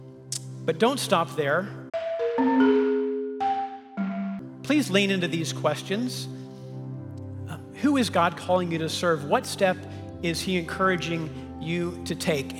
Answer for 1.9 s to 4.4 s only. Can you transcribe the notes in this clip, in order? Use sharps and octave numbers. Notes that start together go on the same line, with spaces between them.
E5
A#4
C4
G#4
G5
G3